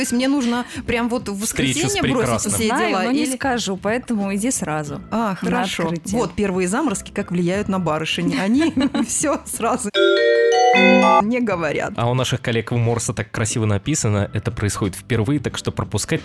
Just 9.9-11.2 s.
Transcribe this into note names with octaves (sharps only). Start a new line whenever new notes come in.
F4 G4 D5
A#4
A#4
B4 F#5
G3 B3 F#4 C5
E5 G#5 A5 D6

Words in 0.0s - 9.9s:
есть мне нужно прям вот в воскресенье бросить все дела? но не скажу, поэтому иди сразу. А, хорошо. Вот первые заморозки, как влияют на барышень. Они все сразу